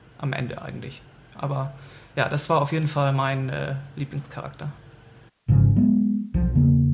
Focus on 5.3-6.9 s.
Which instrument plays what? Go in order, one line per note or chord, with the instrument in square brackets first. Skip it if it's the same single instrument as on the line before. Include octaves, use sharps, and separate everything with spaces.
[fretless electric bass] G#1 G#2 C#3 F3
F#3 G#3 B3
B1 F3
E2 C#3 A#3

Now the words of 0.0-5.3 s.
am Ende eigentlich. Aber ja, das war auf jeden Fall mein äh, Lieblingscharakter.